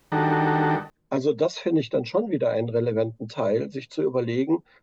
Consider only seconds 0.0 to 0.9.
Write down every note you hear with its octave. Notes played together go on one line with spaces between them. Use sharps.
D#3 G3 D4 F#4 A4 A#4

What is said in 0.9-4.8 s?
Also das finde ich dann schon wieder einen relevanten Teil, sich zu überlegen,